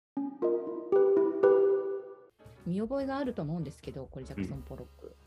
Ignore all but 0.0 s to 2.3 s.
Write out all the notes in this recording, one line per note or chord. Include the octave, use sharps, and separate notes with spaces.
C#4
F4 A#4 D#5
E4
G4 B4
E4
G4 B4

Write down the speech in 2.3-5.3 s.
見覚えがあると思うんですけどこれジャクソン・ポロック。